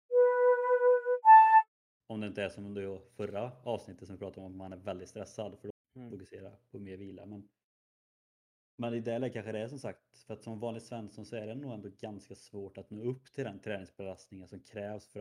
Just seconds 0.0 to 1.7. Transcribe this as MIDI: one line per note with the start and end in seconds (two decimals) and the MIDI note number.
0.11 1.14 71
1.26 1.57 81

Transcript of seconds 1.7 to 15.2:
Om det inte är som det förra avsnittet som vi pratade om att man är väldigt stressad för då mm. fokusera på mer vila. Men, men i det läget kanske det är som sagt, för att som vanlig Svensson så är det nog ändå ganska svårt att nå upp till den träningsbelastningen som krävs för